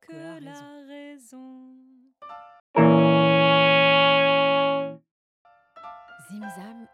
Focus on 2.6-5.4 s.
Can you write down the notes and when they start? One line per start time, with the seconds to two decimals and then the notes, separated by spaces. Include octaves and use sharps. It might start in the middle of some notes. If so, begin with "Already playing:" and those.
2.76 A#2 E3 C#4 A#4